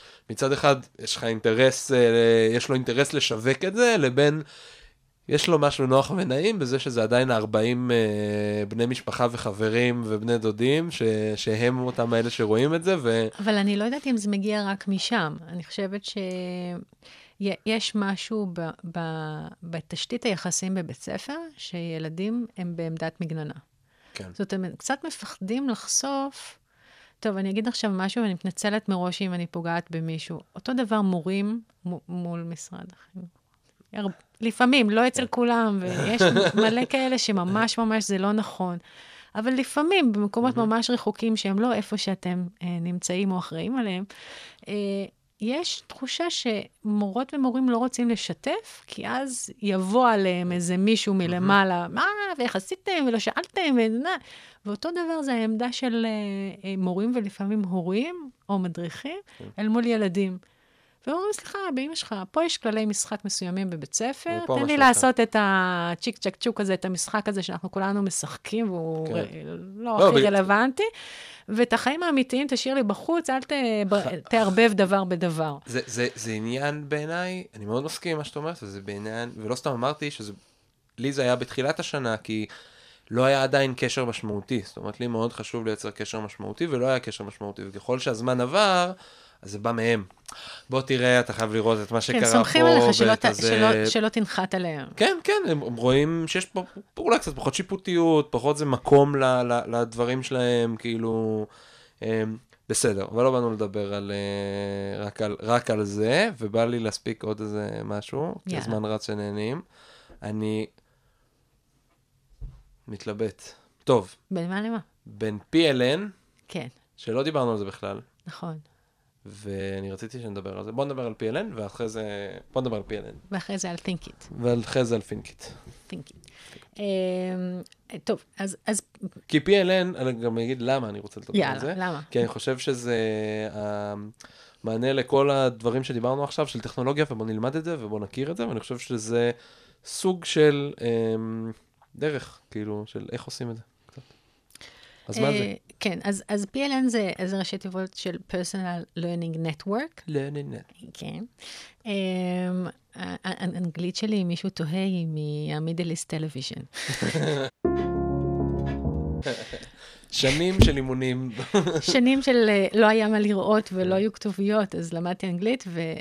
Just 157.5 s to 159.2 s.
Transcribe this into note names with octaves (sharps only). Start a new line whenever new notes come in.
C#2 F4
F3
C#2
C#3
F3
C#2
C#3
C#3
D#2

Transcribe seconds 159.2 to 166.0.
שנים של אימונים. שנים של אה, לא היה מה לראות ולא היו כתוביות, אז למדתי אנגלית ו-